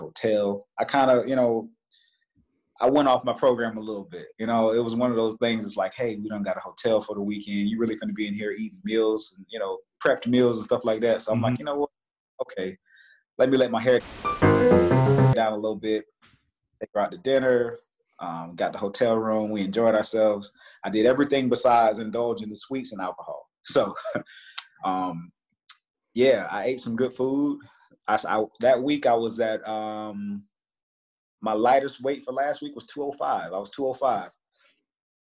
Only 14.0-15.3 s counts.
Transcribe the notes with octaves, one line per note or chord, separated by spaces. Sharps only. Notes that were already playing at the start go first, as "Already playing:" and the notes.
D6
G#1
B3
F2
C3
C#3
C3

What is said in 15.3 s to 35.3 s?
down a little bit. They brought to dinner, um, got the hotel room. We enjoyed ourselves. I did everything besides indulge in the sweets and alcohol. So, um, yeah, I ate some good food. I, I, that week I was at um, my lightest weight for last week was 205. I was 205.